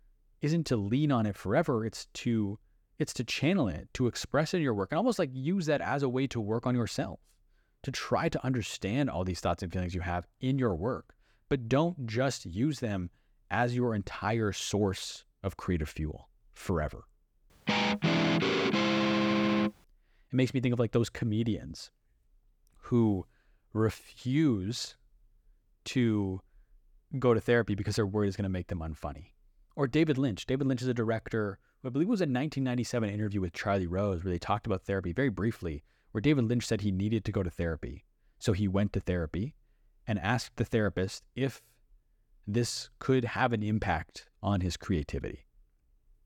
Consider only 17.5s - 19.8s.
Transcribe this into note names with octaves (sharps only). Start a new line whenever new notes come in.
G#3 B4 D#5 G5 G#5 A#5
E3 G#3 A3 C4 D4 E4
A3 C#4 F#4 G4 A#4 B4
G#3 E4 C5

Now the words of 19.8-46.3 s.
It makes me think of like those comedians who refuse to go to therapy because they're worried it's going to make them unfunny. Or David Lynch. David Lynch is a director I believe it was a 1997 interview with Charlie Rose where they talked about therapy very briefly, where David Lynch said he needed to go to therapy. So he went to therapy and asked the therapist if this could have an impact on his creativity.